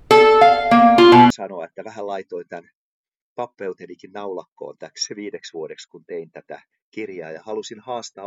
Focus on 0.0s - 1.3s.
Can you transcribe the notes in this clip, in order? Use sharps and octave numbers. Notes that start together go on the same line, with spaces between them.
A4
F5
A#3
F4
B2